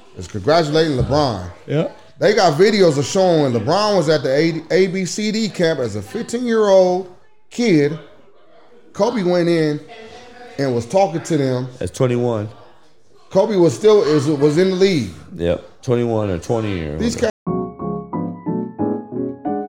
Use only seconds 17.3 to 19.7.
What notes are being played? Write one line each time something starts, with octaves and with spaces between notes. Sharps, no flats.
C#2 B2 F#3 C#6
C#2 C#3 F3 G#3 C#6
G#2 F3 B3 D4 B5
B2 F#3 A3 D4 A5
A2 G#3 B3 D4 G#5
B2 G#3 C#4
G#3 D4 F#5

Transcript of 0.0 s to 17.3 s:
is congratulating LeBron. Yeah. They got videos of showing when LeBron was at the ABCD camp as a 15 year old kid. Kobe went in and was talking to them. That's 21. Kobe was still is, was in the league. Yep. 21 or 20 or These whatever.